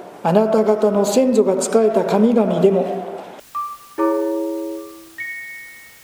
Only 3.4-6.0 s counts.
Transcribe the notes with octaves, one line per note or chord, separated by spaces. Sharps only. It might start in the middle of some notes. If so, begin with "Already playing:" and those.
D6
E4 G#4 C#5 A#5 D6
A#6 C#7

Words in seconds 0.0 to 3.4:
あなた方の先祖が仕えた神々でも